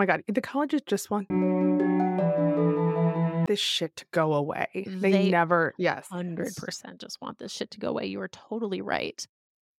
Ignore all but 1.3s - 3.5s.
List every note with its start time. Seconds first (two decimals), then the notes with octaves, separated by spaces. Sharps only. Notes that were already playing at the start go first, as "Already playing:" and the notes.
Already playing: F#3 D4
1.42 C#5
1.61 D4
1.80 F#3 G4
2.00 F#5
2.18 E3 D5
2.38 D4
2.57 A4
2.77 A5
2.96 E5
3.16 E4